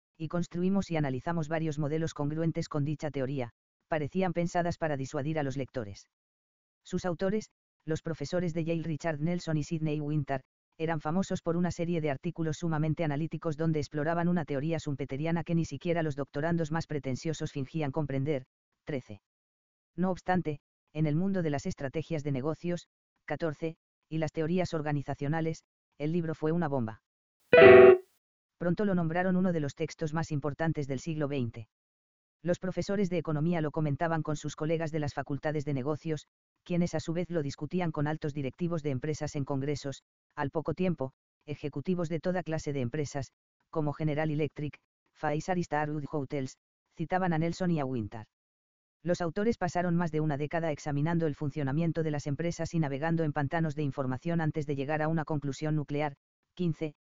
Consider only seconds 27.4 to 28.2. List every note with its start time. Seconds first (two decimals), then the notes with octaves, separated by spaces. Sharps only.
27.53 B4
27.57 E5
27.61 G4
27.65 F#4